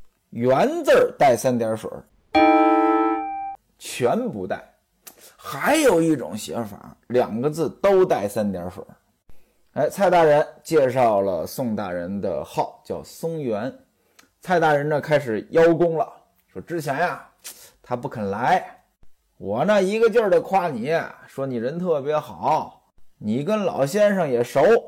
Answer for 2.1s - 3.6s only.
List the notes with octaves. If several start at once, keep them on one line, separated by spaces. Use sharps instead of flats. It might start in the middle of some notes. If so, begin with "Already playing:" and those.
D#4 E4 A4 G5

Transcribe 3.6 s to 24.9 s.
全不带；还有一种写法，两个字都带三点水。哎，蔡大人介绍了宋大人的号，叫松元。蔡大人呢开始邀功了，说之前呀他不肯来，我呢一个劲儿的夸你，说你人特别好，你跟老先生也熟，